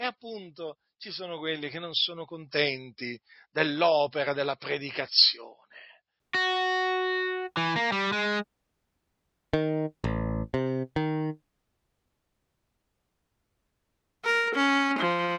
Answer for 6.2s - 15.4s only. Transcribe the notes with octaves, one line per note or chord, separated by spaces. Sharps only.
F#4
E3
A#3
G3
G#3
D#3
A1
C3
D#3
A#4
C#4
F3